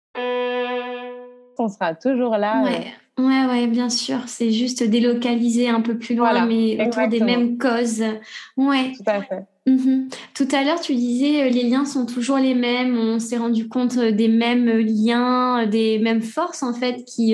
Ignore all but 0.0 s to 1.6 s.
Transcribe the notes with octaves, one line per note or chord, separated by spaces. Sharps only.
B3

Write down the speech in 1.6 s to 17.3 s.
On sera toujours là. Ouais. Ouais, ouais, bien sûr. C'est juste délocaliser un peu plus loin, mais autour des mêmes causes. Ouais. Tout à fait. Mhm. Tout à l'heure, tu disais euh, les liens sont toujours les mêmes. On s'est rendu compte euh, des mêmes liens, euh, des mêmes forces en fait qui